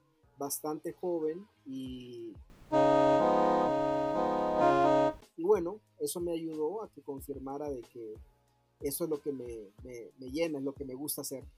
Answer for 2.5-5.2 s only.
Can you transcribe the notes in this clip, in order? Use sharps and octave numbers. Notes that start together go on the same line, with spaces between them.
C#3 D#4
F3 G#3 B3
C#3
F3 G#3 B3
C#3 F4
D#4